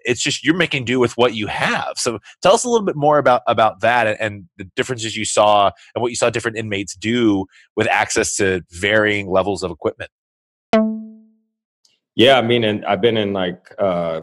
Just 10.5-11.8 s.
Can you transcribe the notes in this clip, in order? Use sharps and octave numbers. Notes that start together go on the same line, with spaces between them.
A3